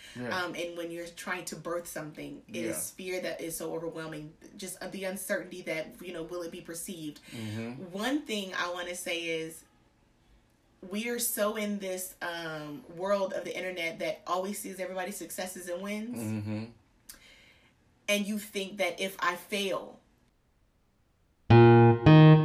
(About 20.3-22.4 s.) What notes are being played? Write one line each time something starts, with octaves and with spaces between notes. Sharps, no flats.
A#2
D#3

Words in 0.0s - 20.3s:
Yeah. Um and when you're trying to birth something, it is Yeah. fear that is so overwhelming. Just the uncertainty that, you know, will it be perceived? mm-hmm. One thing I want to say is we are so in this um, world of the internet that always sees everybody's successes and wins, Mm-hmm. and you think that if I fail,